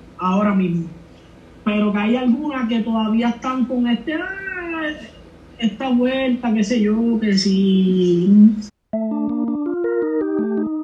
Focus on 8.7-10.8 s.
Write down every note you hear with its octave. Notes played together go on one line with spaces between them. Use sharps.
A3
D4
A#3
D4
F4
A#4
D#4
G4
A3
D#4